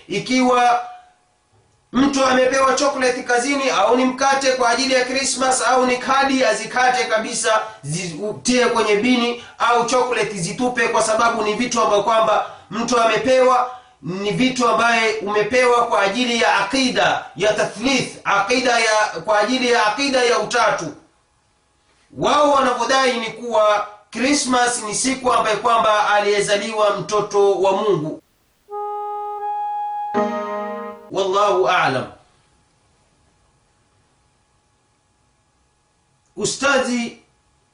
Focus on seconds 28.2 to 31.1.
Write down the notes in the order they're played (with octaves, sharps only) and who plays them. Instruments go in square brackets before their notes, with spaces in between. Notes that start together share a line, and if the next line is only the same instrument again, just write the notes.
[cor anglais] G#4
G#5
[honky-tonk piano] G#3 A#3 D#5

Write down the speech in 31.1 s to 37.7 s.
Wallahu alam. Ustadhi